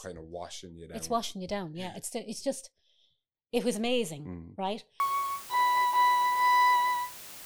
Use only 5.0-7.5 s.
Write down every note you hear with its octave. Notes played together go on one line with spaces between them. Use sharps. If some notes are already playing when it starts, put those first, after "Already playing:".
Already playing: C#6
B5
B5
B5